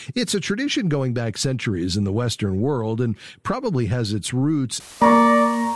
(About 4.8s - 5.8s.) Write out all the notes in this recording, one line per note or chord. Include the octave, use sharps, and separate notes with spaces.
A#3 D5 A#5 C#6